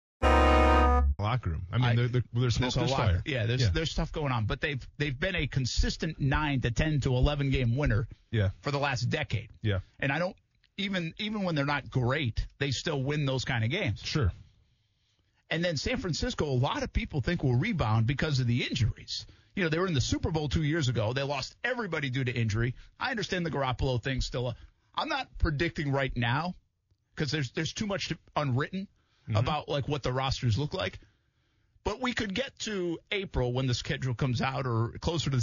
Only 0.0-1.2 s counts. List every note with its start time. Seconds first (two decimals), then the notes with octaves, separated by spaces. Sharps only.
0.23 C#2 A#2 B3 C4 D#4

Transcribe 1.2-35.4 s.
locker room. I mean, I- they're, they're, there's smoke, There's fire. Yeah, there's yeah. there's stuff going on, but they've they've been a consistent nine to ten to eleven game winner yeah, for the last decade. yeah, And I don't even even when they're not great, they still win those kind of games. sure. And then San Francisco, a lot of people think will rebound because of the injuries. You know, they were in the Super Bowl two years ago. They lost everybody due to injury. I understand the Garoppolo thing still. I'm not predicting right now because there's there's too much to, unwritten mm-hmm. about like what the rosters look like. But we could get to April when the schedule comes out or closer to the